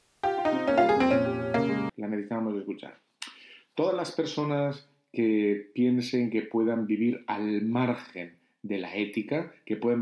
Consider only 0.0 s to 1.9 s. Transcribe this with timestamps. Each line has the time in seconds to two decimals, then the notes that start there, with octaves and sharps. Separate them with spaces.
0.23 F4 G4
0.38 F4
0.45 D#4
0.53 C4
0.67 A#3 C#4
0.78 G3 F4
0.89 G#4
0.96 F2 C4
1.11 A#2 C#4
1.25 G4
1.39 G4
1.54 C#3 A#3
1.69 G#3